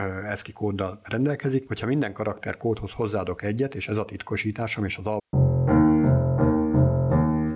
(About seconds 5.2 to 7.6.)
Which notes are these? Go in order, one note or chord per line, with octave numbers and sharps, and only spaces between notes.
F1
D#2 D#3
F1
D#2 D#3
F1
D#2 D#3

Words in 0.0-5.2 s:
ESCII kóddal rendelkezik, hogyha minden karakterkódhoz hozzáadok egyet, és ez a titkosításom, és az A